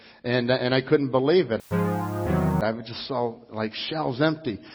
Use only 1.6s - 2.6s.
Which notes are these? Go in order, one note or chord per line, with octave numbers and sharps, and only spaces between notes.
G#2 F3 G#3
E2 C3 D#3 F#3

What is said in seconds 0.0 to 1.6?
and and I couldn't believe it.